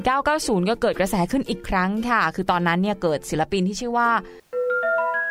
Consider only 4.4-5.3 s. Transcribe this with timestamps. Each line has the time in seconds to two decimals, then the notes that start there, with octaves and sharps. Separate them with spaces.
4.53 B4
4.70 F6
4.83 E5
4.98 B5
5.14 G#6